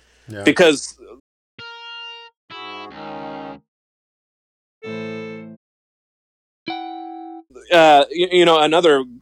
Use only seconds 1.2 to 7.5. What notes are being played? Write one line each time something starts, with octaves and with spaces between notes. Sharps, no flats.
A#4
G#2 E4 F#4 G#4
C#2 D#3 C#4 D#4
A2 E3 A4 C5
E4 F#5 G5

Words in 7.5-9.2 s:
uh, you, you, know another